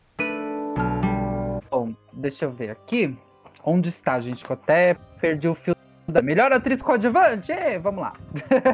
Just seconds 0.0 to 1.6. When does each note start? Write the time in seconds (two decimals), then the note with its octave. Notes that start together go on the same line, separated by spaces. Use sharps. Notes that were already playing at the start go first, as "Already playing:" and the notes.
0.19 A3 D4 B4 D#7
0.76 B1 F6
1.03 G3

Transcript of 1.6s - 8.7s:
Bom, deixa eu ver aqui. Onde está, gente? Que eu até perdi o fio da melhor atriz coadjuvante. Vamos lá.